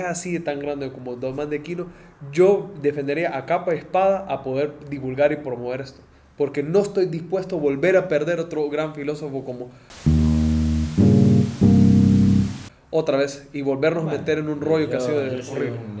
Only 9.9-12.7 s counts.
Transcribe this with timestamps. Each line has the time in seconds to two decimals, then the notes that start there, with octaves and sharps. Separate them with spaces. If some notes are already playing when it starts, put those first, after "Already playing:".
10.06 D#2
10.98 G2 A#2 C#3
11.61 A1 G2 C3 A#3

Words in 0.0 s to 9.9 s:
así de tan grande como Dos Man de Kino, yo defendería a capa y espada a poder divulgar y promover esto. Porque no estoy dispuesto a volver a perder otro gran filósofo como